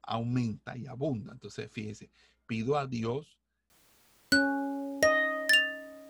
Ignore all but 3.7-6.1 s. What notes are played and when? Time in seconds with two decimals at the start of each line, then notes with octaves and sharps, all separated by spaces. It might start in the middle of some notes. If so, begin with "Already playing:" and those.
4.32 C#4 F#6
5.03 D#5 A#6
5.49 A6 F7